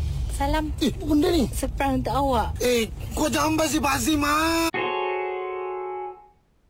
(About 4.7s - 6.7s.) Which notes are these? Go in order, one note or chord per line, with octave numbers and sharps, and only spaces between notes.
F#4 G#4 A4 C5 C#5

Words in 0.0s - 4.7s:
Salam. Eh, apa benda ni? Surprise untuk awak. Eh, kau jangan basi-basi, Ma.